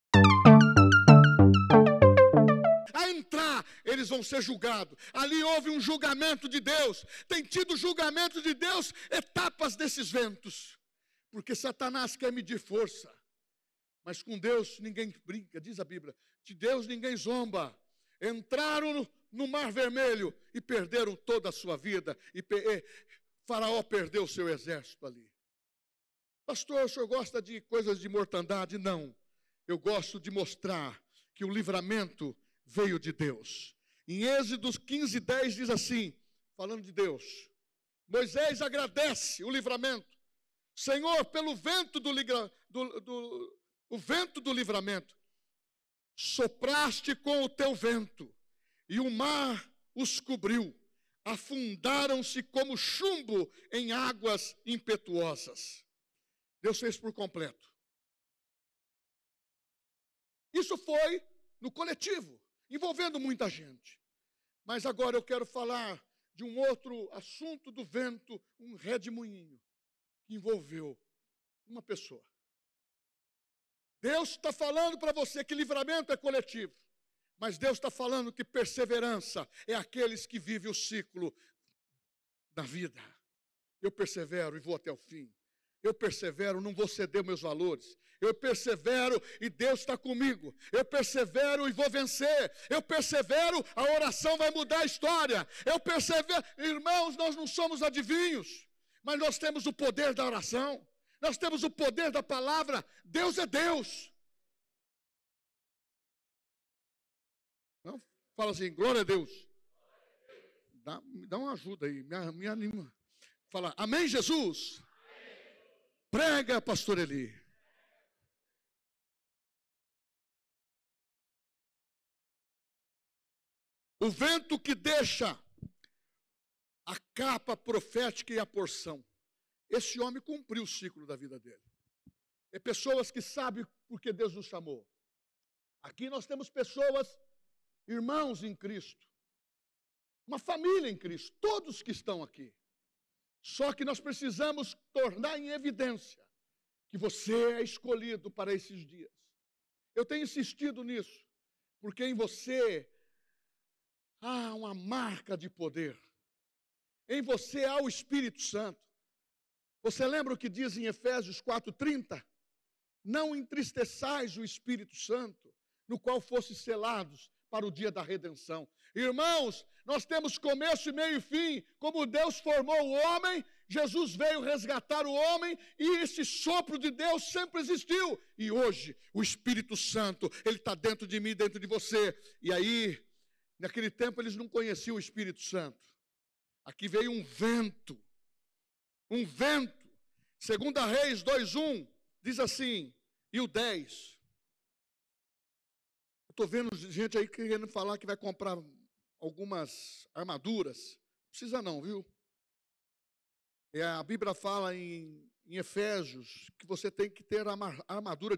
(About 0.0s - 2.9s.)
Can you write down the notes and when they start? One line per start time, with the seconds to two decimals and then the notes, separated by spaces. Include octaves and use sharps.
0.14 G2 A5
0.24 D6
0.30 C6
0.45 D3 A3 D6
0.61 F6
0.76 G2 E6
0.92 F6
1.08 D3 A3 E6
1.24 F6
1.39 G2
1.54 E6
1.70 D3 A3 G5
1.86 D5
2.02 G2 C5
2.17 C5
2.33 D3 A3
2.48 D5
2.64 E5